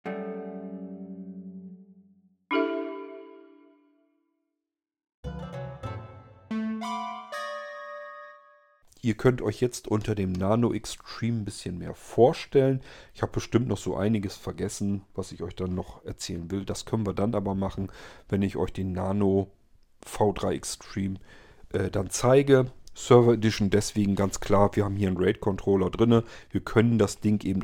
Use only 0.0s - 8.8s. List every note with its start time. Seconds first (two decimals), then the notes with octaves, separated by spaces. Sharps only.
0.06 F#2 G3 A3
2.51 D4 E4 G4 A4 E5
5.24 C#2 D3 F3 B4
5.39 C4 D4
5.53 C3 E3 F#3
5.83 F#2 A2 A3 C4
6.51 A3
6.81 F5 F#5 B5 C6 D6 D7
7.32 D5 C#6 D#6 G#6 A#6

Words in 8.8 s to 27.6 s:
Ihr könnt euch jetzt unter dem Nano Extreme ein bisschen mehr vorstellen. Ich habe bestimmt noch so einiges vergessen, was ich euch dann noch erzählen will. Das können wir dann aber machen, wenn ich euch den Nano V3 Extreme äh, dann zeige. Server Edition deswegen ganz klar, wir haben hier einen RAID-Controller drin. Wir können das Ding eben